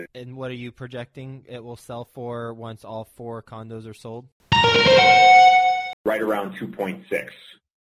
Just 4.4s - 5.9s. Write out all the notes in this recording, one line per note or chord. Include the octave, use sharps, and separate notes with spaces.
A#5
A#4
A#4
C5
F#5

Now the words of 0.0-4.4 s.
Uh-huh. And what are you projecting it will sell for once all four condos are sold?